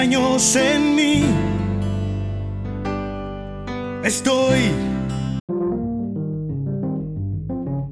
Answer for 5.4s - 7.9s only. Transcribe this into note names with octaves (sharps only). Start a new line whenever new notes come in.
F3 G3 F4
F3 F4
C2
A#3
G#2
G3
D#3
G#1
G#2 C#3 C#4
G3
D#3 C4
G#1
G2
G#1
F3 C4
G#1 C#3 C#4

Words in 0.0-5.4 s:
años en mí. Estoy